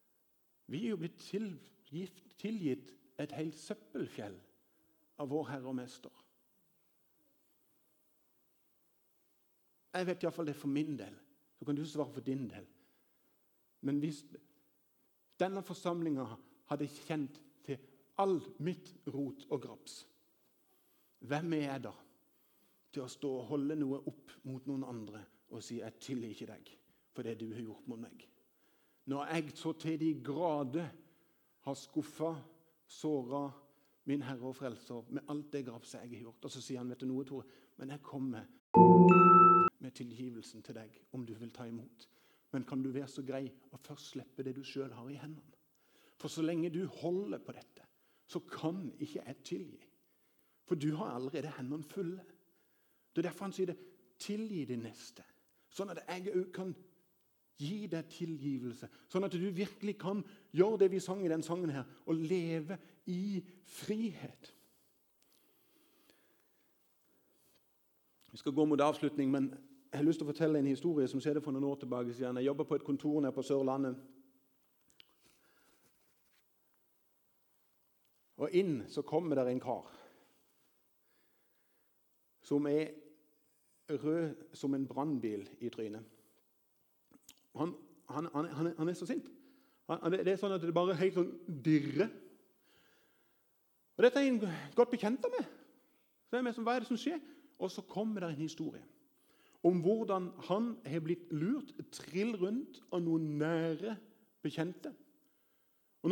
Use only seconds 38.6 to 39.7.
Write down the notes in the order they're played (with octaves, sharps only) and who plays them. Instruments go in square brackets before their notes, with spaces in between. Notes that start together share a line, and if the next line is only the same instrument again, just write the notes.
[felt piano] F3 F#3 A#4 [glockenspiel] A5
[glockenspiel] E6 E7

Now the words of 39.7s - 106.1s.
med tilgivelsen til deg om du vil ta imot. Men kan du være så grei å først slippe det du sjøl har i hendene? For så lenge du holder på dette, så kan ikke jeg tilgi. For du har allerede hendene fulle. Det er derfor han sier det. Tilgi din neste. Sånn at jeg òg kan gi deg tilgivelse. Sånn at du virkelig kan gjøre det vi sang i den sangen her, og leve i frihet. Vi skal gå mot avslutning, men jeg har lyst til å fortelle en historie som skjedde for noen år tilbake. siden. Jeg jobba på et kontor nede på Sørlandet. Og inn så kommer der en kar som er rød som en brannbil i trynet. Han, han, han, han, er så sint. det er sånn at det bare helt sånn dirrer. Og Dette er en godt bekjent av meg. Så jeg som, Hva er det som skjer? Og så kommer det en historie om hvordan han har blitt lurt trill rundt av noen nære bekjente. Og